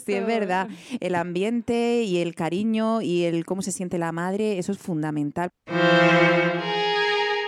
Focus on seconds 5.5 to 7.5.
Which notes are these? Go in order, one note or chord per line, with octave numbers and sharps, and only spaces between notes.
E3 F3 C5
G#4 A#4